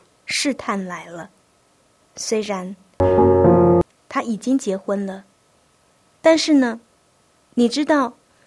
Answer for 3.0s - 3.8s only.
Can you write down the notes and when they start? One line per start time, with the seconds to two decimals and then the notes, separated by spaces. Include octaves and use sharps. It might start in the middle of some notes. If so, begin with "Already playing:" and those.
Already playing: F#2
3.18 F#2
3.44 F3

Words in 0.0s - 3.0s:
试探来了。虽然